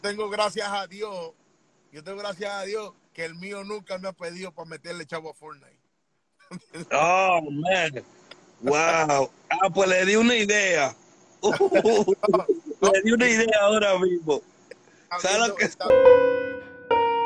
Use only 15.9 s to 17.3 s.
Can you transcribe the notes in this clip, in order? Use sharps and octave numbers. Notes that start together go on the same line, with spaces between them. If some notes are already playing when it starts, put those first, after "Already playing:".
Already playing: B4 C5
B4
A#4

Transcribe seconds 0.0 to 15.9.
tengo gracias a Dios, yo tengo gracias a Dios que el mío nunca me ha pedido para meterle chavo a Fortnite. Oh, man. Wow. Ah, pues le di una idea. le di una idea ahora mismo. ¿Sabes lo que- está